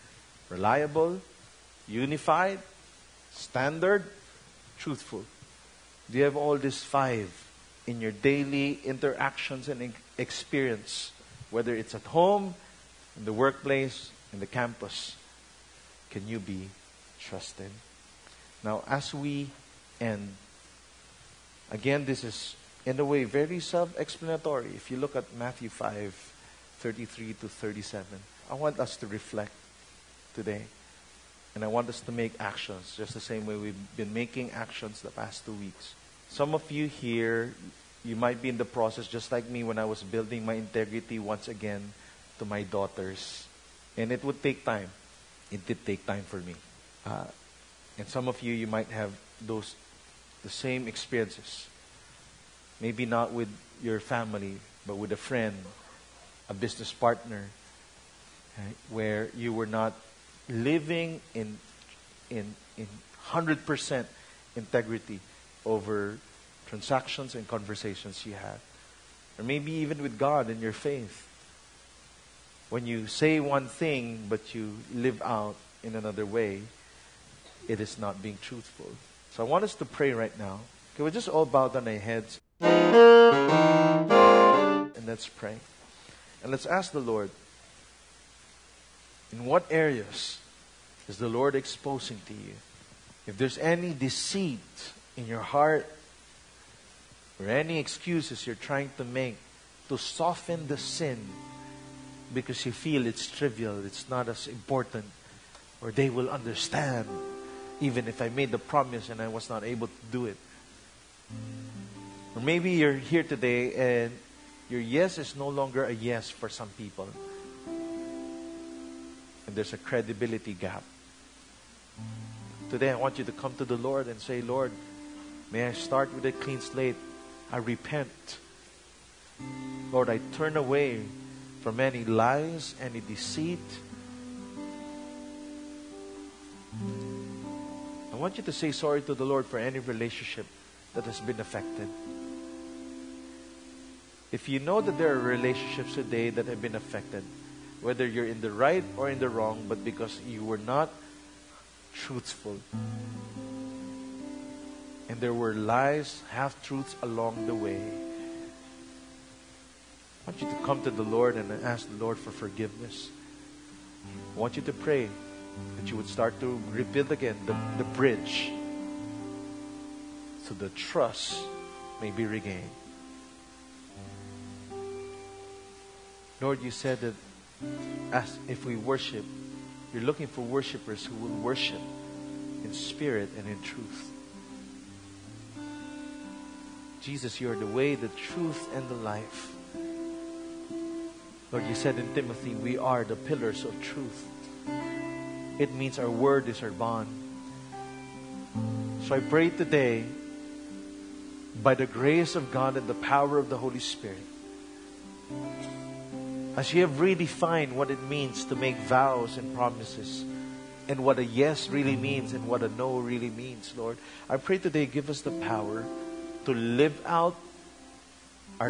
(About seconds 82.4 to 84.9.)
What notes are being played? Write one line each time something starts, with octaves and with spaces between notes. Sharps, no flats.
F3 G#3 B3 D#4
A#3
C#3
D#3 E3
G#3 A#3 C4 F4 D5
C#3 G3 D4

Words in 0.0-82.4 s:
Reliable? unified, standard, truthful. Do you have all these five in your daily interactions and experience, whether it's at home, in the workplace, in the campus? Can you be trusted? Now, as we end, again, this is in a way very self explanatory. If you look at Matthew 5 33 to 37, I want us to reflect today. And I want us to make actions just the same way we've been making actions the past two weeks. Some of you here, you might be in the process just like me when I was building my integrity once again to my daughters. And it would take time. It did take time for me. Uh, and some of you, you might have those the same experiences. Maybe not with your family, but with a friend, a business partner, right, where you were not living in in in hundred percent integrity over transactions and conversations you had, or maybe even with God in your faith. When you say one thing but you live out in another way, it is not being truthful. So I want us to pray right now. Can we just all bow down our heads